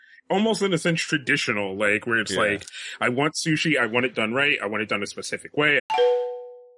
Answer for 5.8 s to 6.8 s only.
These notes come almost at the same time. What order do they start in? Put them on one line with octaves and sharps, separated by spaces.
A5 F#5 B4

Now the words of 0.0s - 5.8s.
almost in a sense traditional, like where it's Yeah. like I want sushi, I want it done right, I want it done a specific way,